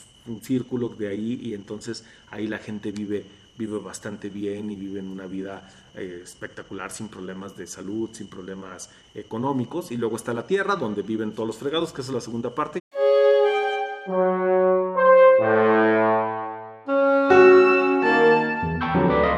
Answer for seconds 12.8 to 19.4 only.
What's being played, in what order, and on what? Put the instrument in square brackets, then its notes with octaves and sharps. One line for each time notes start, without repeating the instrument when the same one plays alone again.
[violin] G#4 C#5
G5
[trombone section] F#3
C5
A2
[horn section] C#4
[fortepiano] F#4 [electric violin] E6
[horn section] D#3 A#3 [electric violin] A5
[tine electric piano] E2
G5 A5 B5 C#6 E6 G6
D3 F3 F#3 C4 G4 A#5
D2 A4 B4 D5 D6 B6
D#5 F5 C6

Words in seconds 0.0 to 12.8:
un círculo de ahí y entonces ahí la gente vive vive bastante bien y vive en una vida eh, espectacular sin problemas de salud, sin problemas económicos. Y luego está la tierra, donde viven todos los fregados, que es la segunda parte.